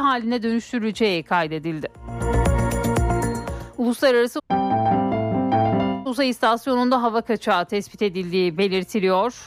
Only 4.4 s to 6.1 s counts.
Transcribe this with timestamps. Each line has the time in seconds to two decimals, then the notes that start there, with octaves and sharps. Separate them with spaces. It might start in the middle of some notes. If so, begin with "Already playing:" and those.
4.50 G3 C4 G5
4.70 A2 G5
4.85 G5
4.91 G3 C4 F5
5.11 A2 F5
5.31 G3 C4
5.52 A2 G5
5.65 F5
5.72 G3 C4
5.80 F5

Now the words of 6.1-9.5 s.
Uzay İstasyonu'nda hava kaçağı tespit edildiği belirtiliyor.